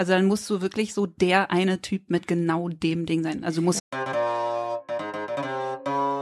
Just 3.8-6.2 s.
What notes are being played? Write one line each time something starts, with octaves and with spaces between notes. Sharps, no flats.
C3
C3
A#2
A#2
G#2
G#2
A#2
C#3
C3
C#3